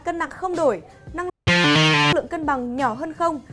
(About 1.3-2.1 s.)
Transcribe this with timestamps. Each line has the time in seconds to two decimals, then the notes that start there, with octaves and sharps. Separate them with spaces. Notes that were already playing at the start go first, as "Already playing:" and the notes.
1.48 F3
1.64 D3
1.75 D#3
1.94 D3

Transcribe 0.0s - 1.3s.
cân nặng không đổi. Năng